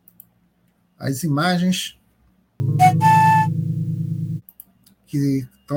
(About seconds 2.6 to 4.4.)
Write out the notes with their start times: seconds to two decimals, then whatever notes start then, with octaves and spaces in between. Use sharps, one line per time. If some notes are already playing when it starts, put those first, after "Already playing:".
Already playing: A2 C#3
2.68 D#3
2.80 F#5
2.85 E3
3.02 A5